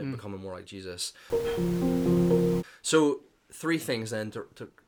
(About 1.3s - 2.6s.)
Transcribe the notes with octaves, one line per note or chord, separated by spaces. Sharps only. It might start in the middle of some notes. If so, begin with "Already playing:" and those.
A#4
F3
C4
F3
A#4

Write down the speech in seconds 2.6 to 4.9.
So three things then to, to